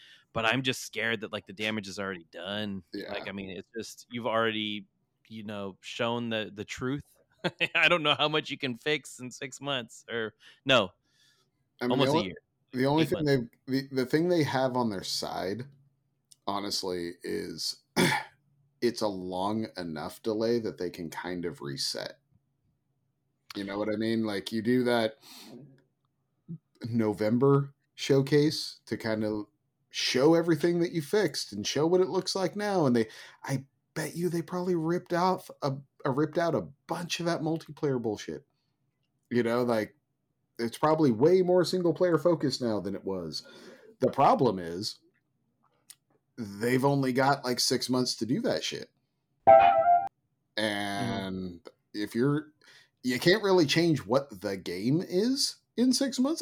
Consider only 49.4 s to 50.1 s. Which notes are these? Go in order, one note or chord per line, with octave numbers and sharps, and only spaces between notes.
E5 G5
F5
E5
F5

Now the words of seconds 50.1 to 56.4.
And if you're, you can't really change what the game is in six months.